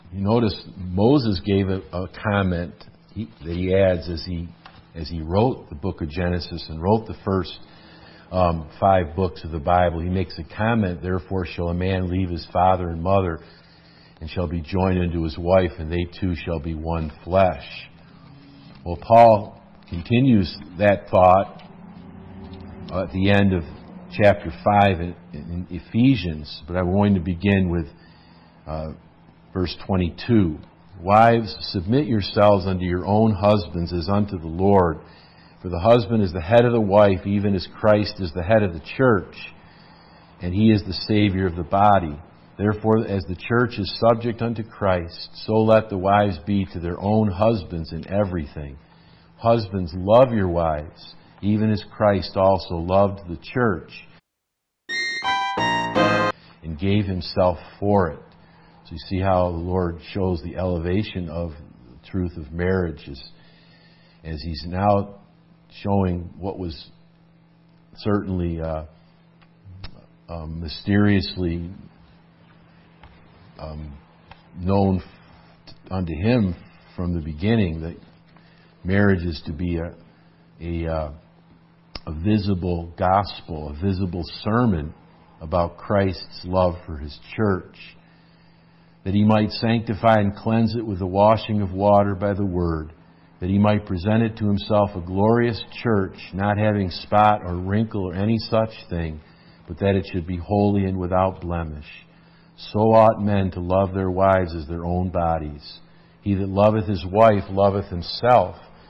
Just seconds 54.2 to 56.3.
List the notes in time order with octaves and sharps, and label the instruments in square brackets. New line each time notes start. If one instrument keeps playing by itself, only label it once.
[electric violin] A#6 C7
[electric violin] G5 [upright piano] B5 B6
[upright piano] A#1 [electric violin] A#5 A#6
[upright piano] A1 [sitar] G#2 F3 [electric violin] C5 D#5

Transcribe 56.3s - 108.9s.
and gave himself for it. So you see how the Lord shows the elevation of the truth of marriage is, as he's now showing what was certainly uh, um, mysteriously um, known unto him from the beginning that marriage is to be a, a, uh, a visible gospel, a visible sermon about Christ's love for his church. That he might sanctify and cleanse it with the washing of water by the word, that he might present it to himself a glorious church, not having spot or wrinkle or any such thing, but that it should be holy and without blemish. So ought men to love their wives as their own bodies. He that loveth his wife loveth himself,